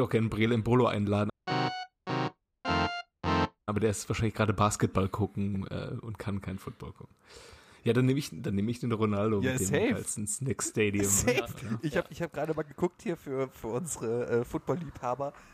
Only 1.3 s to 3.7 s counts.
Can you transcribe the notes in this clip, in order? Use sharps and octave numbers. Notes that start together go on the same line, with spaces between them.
C3 D#3 F#3 F#5
C3 D#3 F#3
F2 D#3 A3 C4 F5
F2 D#3 A3 C4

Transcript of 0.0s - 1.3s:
auch gerne Brele Bolo einladen,